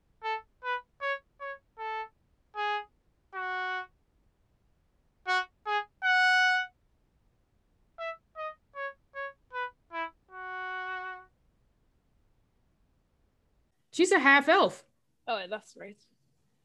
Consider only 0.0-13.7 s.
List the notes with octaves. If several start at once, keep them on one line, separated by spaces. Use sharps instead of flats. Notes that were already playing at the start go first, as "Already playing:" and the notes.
A4
B4
C#5
C#5
A4
G#4
F#4
F#4
G#4
F#5
E5
D#5
C#5
C#5
B4
E4
F#4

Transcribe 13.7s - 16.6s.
She's a half elf. Oh, that's right.